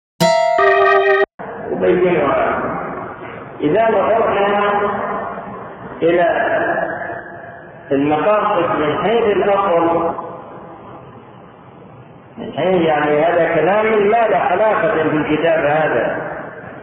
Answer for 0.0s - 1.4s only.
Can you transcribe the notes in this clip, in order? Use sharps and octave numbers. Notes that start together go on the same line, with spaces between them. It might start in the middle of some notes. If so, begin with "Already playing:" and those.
E5 F5 A#5
G4 D#5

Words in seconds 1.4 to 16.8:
أبينها. إذا نظرنا إلى المقاصد من حيث الأصل من حيث يعني هذا كلام ما له علاقة بالكتاب هذا.